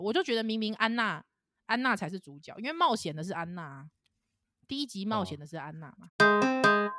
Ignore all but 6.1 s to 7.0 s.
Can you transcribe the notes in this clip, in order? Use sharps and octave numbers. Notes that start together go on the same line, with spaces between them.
G#3 G6
C4
G#3 G6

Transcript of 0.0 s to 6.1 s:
我就觉得明明安娜，安娜才是主角，因为冒险的是安娜。第一集冒险的是安娜嘛？